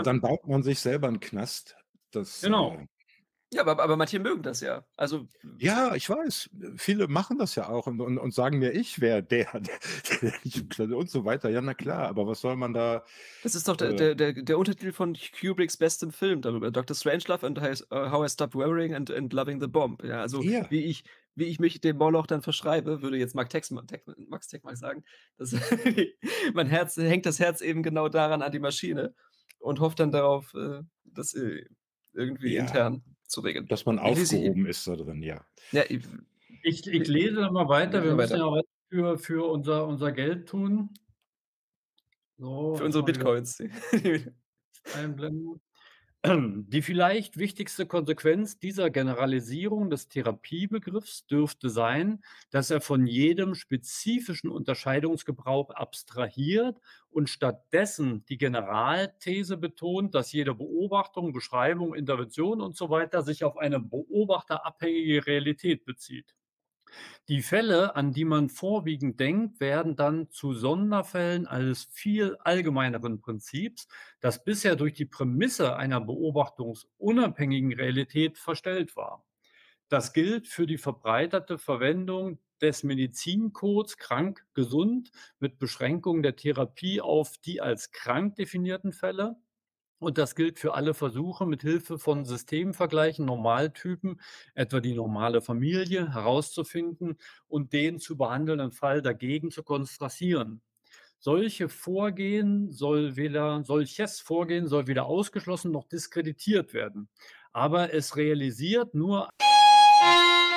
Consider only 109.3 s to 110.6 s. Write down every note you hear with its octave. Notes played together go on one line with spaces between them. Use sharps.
G#5
F4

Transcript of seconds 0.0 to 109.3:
dann baut man sich selber einen Knast. Das, Genau. Äh, Ja, aber, aber manche mögen das ja. Also, ja, ich weiß. Viele machen das ja auch und, und, und sagen mir, ich wäre der, der, der und so weiter. Ja, na klar, aber was soll man da? das ist doch der, Äh. der, der, der Untertitel von Kubricks bestem Film darüber. Dr. Strangelove and How I- How I Stopped Worrying and, and Loving the Bomb. Ja, also, Ja. wie ich, wie ich mich dem Moloch dann verschreibe, würde jetzt Mark Texma, Tex, Max Texmark sagen. Das, mein Herz hängt das Herz eben genau daran an die Maschine und hofft dann darauf, äh, das äh, irgendwie Ja. intern zu regeln. Dass man aufgehoben ist da drin, ja. Ja, ich, Ich, ich lese da mal weiter. Wir müssen weiter. ja heute für, für unser, unser Geld tun. So, für unsere Bitcoins. einblenden. Die vielleicht wichtigste Konsequenz dieser Generalisierung des Therapiebegriffs dürfte sein, dass er von jedem spezifischen Unterscheidungsgebrauch abstrahiert und stattdessen die Generalthese betont, dass jede Beobachtung, Beschreibung, Intervention und so weiter sich auf eine beobachterabhängige Realität bezieht. Die Fälle, an die man vorwiegend denkt, werden dann zu Sonderfällen eines viel allgemeineren Prinzips, das bisher durch die Prämisse einer beobachtungsunabhängigen Realität verstellt war. Das gilt für die verbreiterte Verwendung des Medizincodes krank gesund mit Beschränkung der Therapie auf die als krank definierten Fälle. Und das gilt für alle Versuche, mit Hilfe von Systemvergleichen Normaltypen, etwa die normale Familie, herauszufinden und den zu behandelnden Fall dagegen zu kontrastieren. Solche Vorgehen soll weder, solches Vorgehen soll weder ausgeschlossen noch diskreditiert werden. Aber es realisiert nur